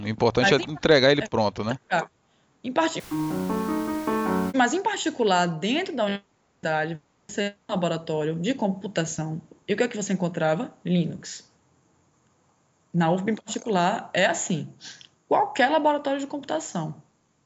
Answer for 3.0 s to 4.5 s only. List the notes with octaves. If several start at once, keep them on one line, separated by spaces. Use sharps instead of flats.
D#3
F#2
A3
D#4
D#4
A3
F#2